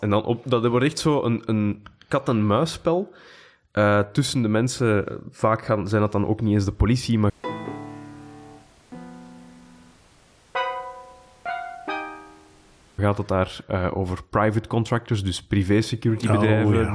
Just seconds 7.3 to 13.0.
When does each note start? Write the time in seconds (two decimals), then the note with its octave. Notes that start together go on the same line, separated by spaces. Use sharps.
7.44 A2 D#3 E3 B4
7.65 A2 D3
8.92 F3 B3
10.55 B4 C5 F#5 B5 D#6
11.46 F5 F#5
11.88 D#4 G4 G5 G#5 D#6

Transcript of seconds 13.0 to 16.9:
gaat het daar uh, over private contractors, dus privé-security bedrijven, oh, ja.